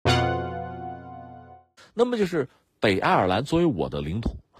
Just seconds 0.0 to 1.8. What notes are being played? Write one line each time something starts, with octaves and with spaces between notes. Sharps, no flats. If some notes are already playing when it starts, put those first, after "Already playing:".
F2 B2 F4 F#5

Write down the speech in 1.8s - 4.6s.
那么就是北爱尔兰作为我的领土，